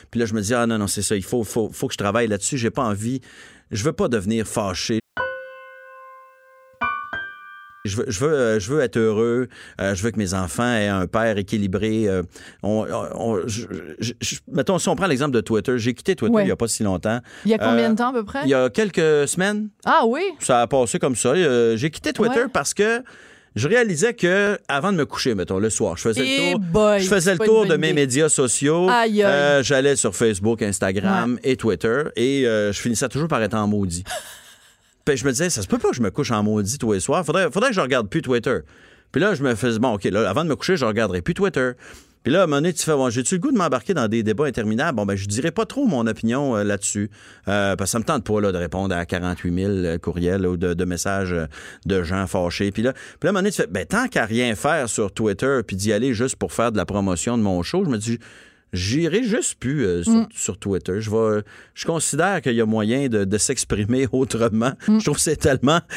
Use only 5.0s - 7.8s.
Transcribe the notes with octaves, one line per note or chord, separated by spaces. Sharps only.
C5 F#6
C#6 D6 F#6 D7
G6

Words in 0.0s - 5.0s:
Puis là, je me dis, ah non, non, c'est ça, il faut, faut, faut que je travaille là-dessus. J'ai pas envie. Je veux pas devenir fâché.